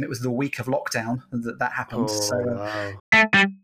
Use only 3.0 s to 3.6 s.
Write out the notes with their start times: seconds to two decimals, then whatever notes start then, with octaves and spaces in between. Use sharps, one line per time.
3.13 A3
3.34 G3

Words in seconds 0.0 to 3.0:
It was the week of lockdown that that happened. Oh, so uh, wow.